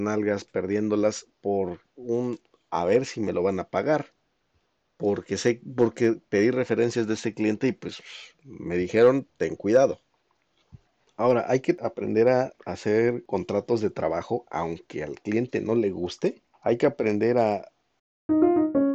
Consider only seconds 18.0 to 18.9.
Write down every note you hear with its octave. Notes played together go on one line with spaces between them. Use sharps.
D#4
F4
D#4
C#4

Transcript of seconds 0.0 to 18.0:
nalgas, perdiéndolas por un a ver si me lo van a pagar. Porque sé, porque pedí referencias de ese cliente y pues me dijeron, ten cuidado. Ahora, hay que aprender a hacer contratos de trabajo aunque al cliente no le guste. Hay que aprender a